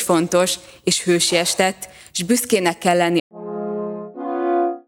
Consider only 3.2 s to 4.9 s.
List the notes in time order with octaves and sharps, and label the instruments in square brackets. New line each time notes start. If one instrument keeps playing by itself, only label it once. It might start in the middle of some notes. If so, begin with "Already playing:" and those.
[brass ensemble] F3 G#3
B3 C#4 F4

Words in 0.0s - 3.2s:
fontos és hősies tett, és büszkének kell lenni